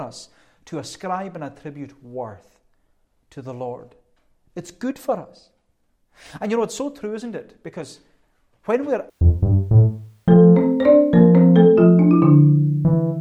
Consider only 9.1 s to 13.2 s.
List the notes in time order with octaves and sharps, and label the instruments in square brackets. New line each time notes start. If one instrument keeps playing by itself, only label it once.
[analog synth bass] F2
G2
A2
[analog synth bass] F3 [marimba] A3 A4
[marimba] C4 C5
C5
D4 D5
[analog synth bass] F3 [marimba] A#3 A#4
[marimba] C4 C5
A3 A4
F3 F4
D4
E4
D3 D4
[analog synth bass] E3